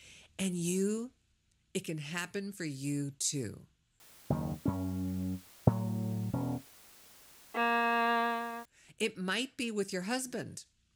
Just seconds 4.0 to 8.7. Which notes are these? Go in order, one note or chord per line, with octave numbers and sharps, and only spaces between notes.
F#1 D#2 D#3
F#2 C#4
A2 F#3
E1 B2 C#4
A#3